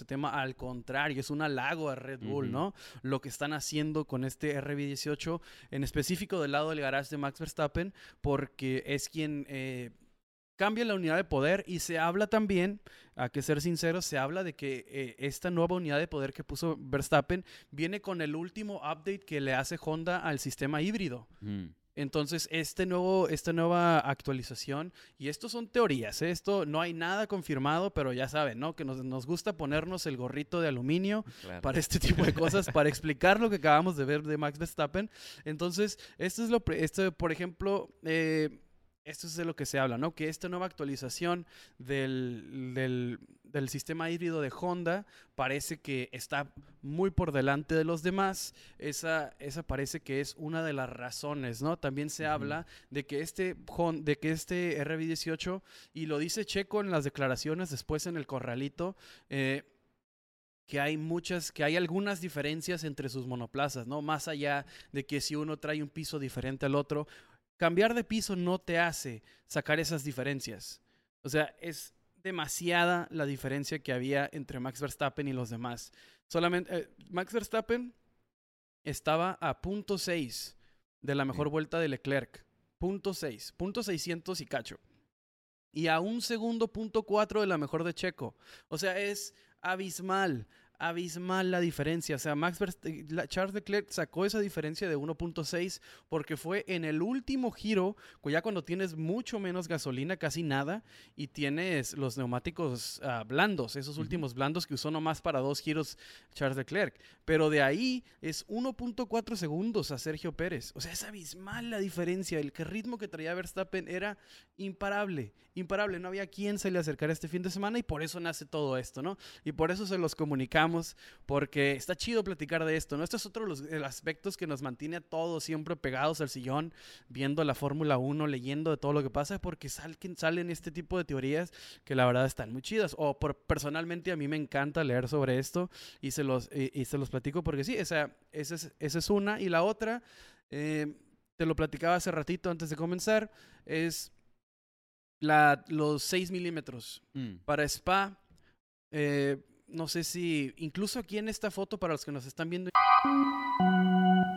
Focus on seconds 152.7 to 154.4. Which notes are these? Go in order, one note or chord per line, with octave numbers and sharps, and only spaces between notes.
F#5 G5 B5 C6 D6 D#6
C#4
B5
F#3 F#5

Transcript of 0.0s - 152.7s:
tema, al contrario, es un halago a Red Bull, ¿no? Lo que están haciendo con este RB18, en específico del lado del garage de Max Verstappen, porque es quien... Eh, cambia la unidad de poder y se habla también, a que ser sincero, se habla de que eh, esta nueva unidad de poder que puso Verstappen viene con el último update que le hace Honda al sistema híbrido. Mm. Entonces, este nuevo, esta nueva actualización, y esto son teorías, ¿eh? esto no hay nada confirmado, pero ya saben, ¿no? Que nos, gusta ponernos el gorrito de aluminio para este tipo de cosas, para explicar lo que acabamos de ver de Max Verstappen. Entonces, esto es lo, esto, por ejemplo, eh, esto es de lo que se habla, ¿no? Que esta nueva actualización del, del, sistema híbrido de Honda parece que está muy por delante de los demás. Esa, esa parece que es una de las razones, ¿no? También se habla de que este, de que este RB18, y lo dice Checo en las declaraciones después en el corralito, eh, que hay muchas, que hay algunas diferencias entre sus monoplazas, ¿no? Más allá de que si uno trae un piso diferente al otro, cambiar de piso no te hace sacar esas diferencias. O sea, es demasiada la diferencia que había entre Max Verstappen y los demás. Solamente eh, Max Verstappen estaba a punto 6 de la mejor vuelta de Leclerc. Punto 6, punto 600 y cacho. Y a un segundo punto 4 de la mejor de Checo. O sea, es abismal abismal la diferencia. O sea, Max Charles Leclerc sacó esa diferencia de 1.6 porque fue en el último giro, ya cuando tienes mucho menos gasolina, casi nada, y tienes los neumáticos ah, blandos, esos últimos blandos que usó nomás para dos giros Charles Leclerc. Pero de ahí es 1.4 segundos a Sergio Pérez. O sea, es abismal la diferencia. El ritmo que traía Verstappen era imparable, imparable. No había quien se le acercara este fin de semana y por eso nace todo esto, ¿no? Y por eso se los comunicamos, porque está chido platicar de esto, ¿no? Esto es otro de los aspectos que nos mantiene a todos siempre pegados al sillón, viendo la Fórmula 1, leyendo de todo lo que pasa, porque salen, salen este tipo de teorías que la verdad están muy chidas. O por, personalmente a mí me encanta leer sobre esto y se los, y, se los platico porque sí, esa, esa, es, esa es una. Y la otra, eh, te lo platicaba hace ratito antes de comenzar, es la, los 6 milímetros. Mm. Para Spa, eh, no sé si, incluso aquí en esta foto, para los que nos están viendo